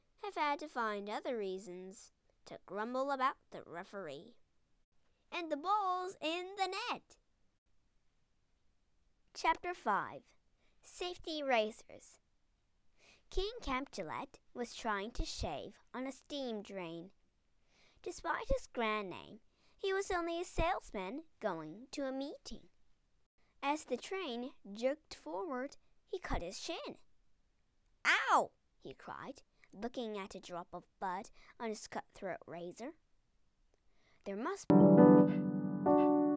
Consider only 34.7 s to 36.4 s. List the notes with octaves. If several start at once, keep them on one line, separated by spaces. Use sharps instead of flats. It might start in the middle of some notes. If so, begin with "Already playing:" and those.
Already playing: D3 E3 F#3 G3
E3 G3
B3 D4
D4 F#4